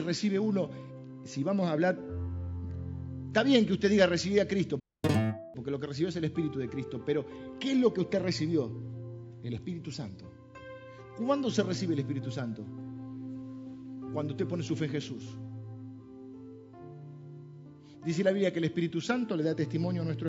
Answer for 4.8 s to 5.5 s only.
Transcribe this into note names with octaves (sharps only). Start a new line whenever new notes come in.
D#3
D3
A2